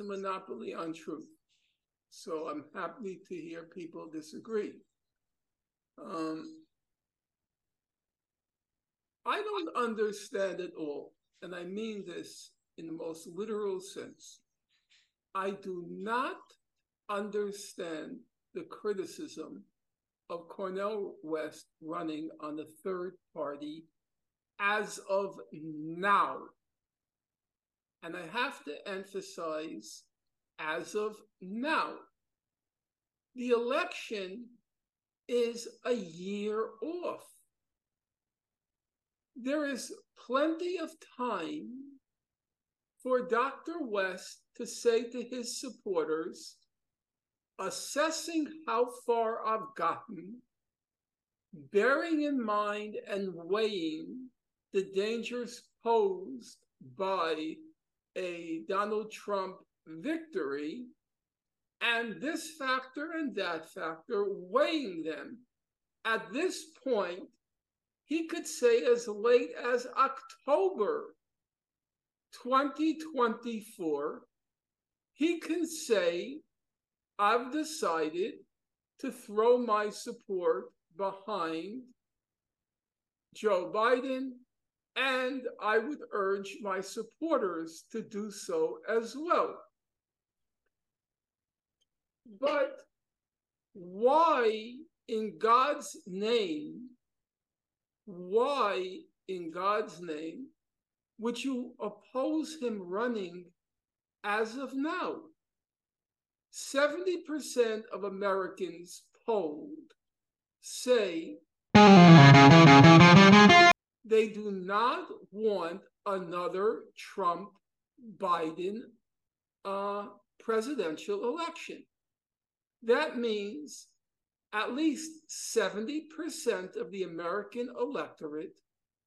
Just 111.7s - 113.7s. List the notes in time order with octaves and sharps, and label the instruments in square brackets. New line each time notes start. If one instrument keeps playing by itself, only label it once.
[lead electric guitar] G#3
G3
F3
E3
C#3
C#3
E3
C#3
E3
F3
G3
G#3
F4